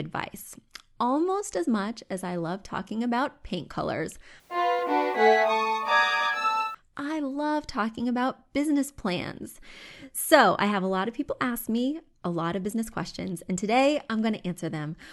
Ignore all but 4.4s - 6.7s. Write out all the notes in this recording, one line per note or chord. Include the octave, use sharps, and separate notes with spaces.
F4 B4
D4 F#4 B4
A3 F#5 G#5 B6
A5 C#6 D#6
D5 F#5 A#5 D6 D#6 G#6
A5 E6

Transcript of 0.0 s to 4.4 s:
advice almost as much as I love talking about paint colors.